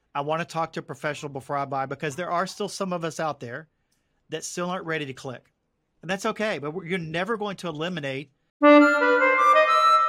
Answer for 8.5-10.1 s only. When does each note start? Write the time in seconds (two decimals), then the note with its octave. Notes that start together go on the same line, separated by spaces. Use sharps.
8.62 D4
8.80 F6
9.00 B4
9.20 C5
9.37 D6
9.55 D#5
9.67 E6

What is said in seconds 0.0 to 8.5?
I want to talk to a professional before I buy, because there are still some of us out there that still aren't ready to click. And that's okay, but you're never going to eliminate